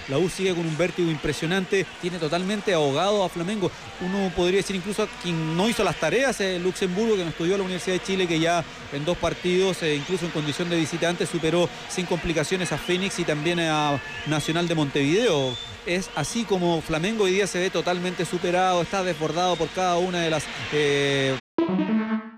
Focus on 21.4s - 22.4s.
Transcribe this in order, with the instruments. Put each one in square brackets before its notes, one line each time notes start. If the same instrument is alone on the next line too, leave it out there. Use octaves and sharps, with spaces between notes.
[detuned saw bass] E4
F#3
D#4
A3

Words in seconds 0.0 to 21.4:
La U sigue con un vértigo impresionante, tiene totalmente ahogado a Flamengo. Uno podría decir incluso a quien no hizo las tareas, eh, Luxemburgo, que no estudió a la Universidad de Chile, que ya en dos partidos, eh, incluso en condición de visitante, superó sin complicaciones a Fénix y también a Nacional de Montevideo es así como Flamengo hoy día se ve totalmente superado, está desbordado por cada una de las eh,